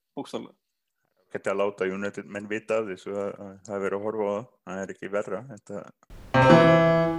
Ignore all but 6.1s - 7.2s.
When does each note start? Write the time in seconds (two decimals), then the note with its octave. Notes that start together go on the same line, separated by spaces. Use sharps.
6.34 C3
6.42 C4
6.50 E3